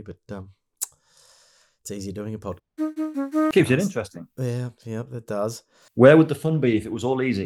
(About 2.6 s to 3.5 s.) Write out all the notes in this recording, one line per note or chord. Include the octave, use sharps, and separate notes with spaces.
D#4
D#4
C#4
D#4